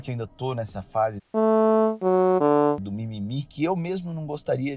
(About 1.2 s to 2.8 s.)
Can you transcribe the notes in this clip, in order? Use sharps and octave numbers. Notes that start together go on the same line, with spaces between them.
A3
F#3
D3